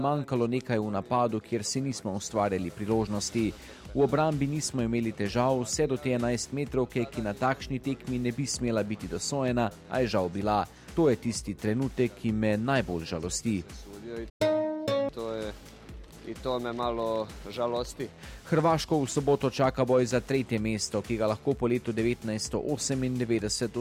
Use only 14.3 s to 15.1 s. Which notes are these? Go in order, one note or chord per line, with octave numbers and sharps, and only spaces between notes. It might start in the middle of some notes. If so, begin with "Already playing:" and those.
D#4
C#4